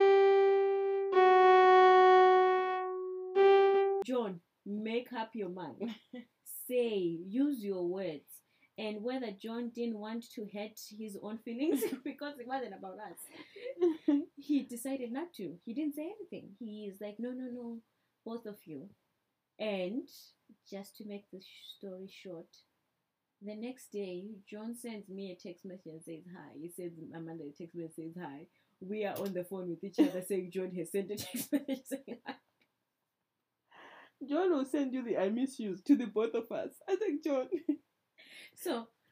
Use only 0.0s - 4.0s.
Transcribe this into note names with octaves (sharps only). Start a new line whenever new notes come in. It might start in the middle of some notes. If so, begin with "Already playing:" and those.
Already playing: G4
F#4
G4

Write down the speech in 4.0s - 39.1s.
John, make up your mind. Say, use your words. And whether John didn't want to hurt his own feelings because it wasn't about us, he decided not to. He didn't say anything. He is like, no, no, no, both of you. And just to make the story short, the next day, John sends me a text message and says hi. He says, Amanda a text message says hi. We are on the phone with each other saying John has sent a text message saying hi. John will send you the I miss yous to the both of us. I think John. So,